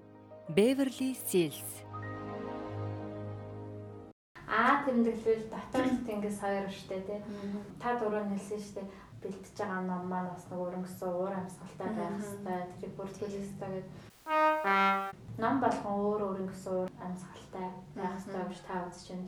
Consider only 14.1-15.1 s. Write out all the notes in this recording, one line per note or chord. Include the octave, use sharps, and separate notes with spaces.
D#4
G3